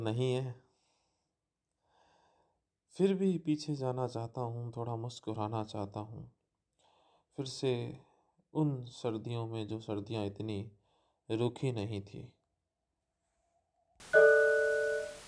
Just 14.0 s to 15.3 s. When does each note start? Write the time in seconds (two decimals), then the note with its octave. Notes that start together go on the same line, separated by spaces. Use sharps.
14.13 A4 D5 D#5 F#6